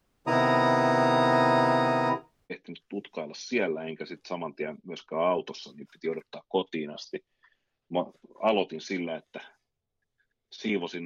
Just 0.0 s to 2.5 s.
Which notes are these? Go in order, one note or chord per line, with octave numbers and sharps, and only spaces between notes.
C3 D#3 B3 E4 A#5 D#6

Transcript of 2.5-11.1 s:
ehtinyt tutkailla siellä, enkä sitten saman tien myöskään autossa, niin piti odottaa kotiin asti. Mä aloitin sillä, että siivosin